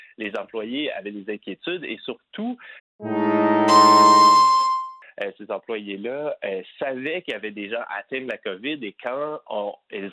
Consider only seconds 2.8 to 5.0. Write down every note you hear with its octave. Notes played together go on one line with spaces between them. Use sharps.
A2 G#3 D#4
C6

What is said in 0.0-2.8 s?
les employés avaient des inquiétudes et surtout,